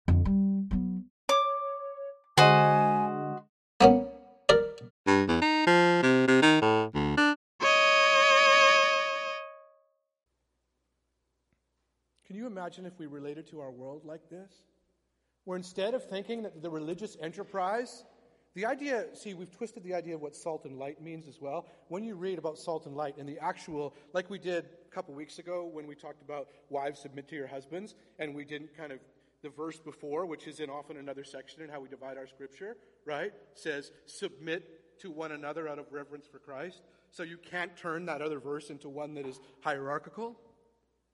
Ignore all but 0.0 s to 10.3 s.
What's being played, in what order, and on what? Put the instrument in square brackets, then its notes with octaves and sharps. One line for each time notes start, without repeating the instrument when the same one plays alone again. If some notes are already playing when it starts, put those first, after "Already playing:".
[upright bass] F2 D3
G3
F#3 B3
[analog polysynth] C#5 [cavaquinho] D6
[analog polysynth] D3 G#3 [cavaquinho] F#4 C5 D#5 [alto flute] G#5
[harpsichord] A#3 B3 C#4
A#4 D5
[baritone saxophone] G2
E2
D#4
F3
C3
C3
D#3
A2
D2
D4
[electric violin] C#5 D#5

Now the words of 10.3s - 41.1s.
Can you imagine if we related to our world like this? Where instead of thinking that the religious enterprise, the idea, see, we've twisted the idea of what salt and light means as well. When you read about salt and light and the actual, like we did a couple weeks ago when we talked about wives submit to your husbands, and we didn't kind of, the verse before, which is in often another section in how we divide our scripture, right, says, submit to one another out of reverence for Christ. So you can't turn that other verse into one that is hierarchical.